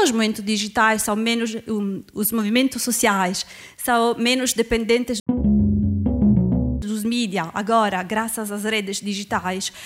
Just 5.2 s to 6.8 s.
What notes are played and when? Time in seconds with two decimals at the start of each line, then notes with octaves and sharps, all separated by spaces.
5.29 B3
5.37 C#2
5.44 G#3
5.59 F#2
5.83 F#2
6.06 C#2 B3
6.22 G#3
6.29 B2
6.36 F#3
6.52 C#2 B3